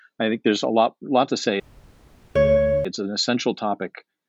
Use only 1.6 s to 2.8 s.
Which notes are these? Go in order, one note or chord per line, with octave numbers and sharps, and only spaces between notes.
D2 C#5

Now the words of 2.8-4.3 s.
It's an essential topic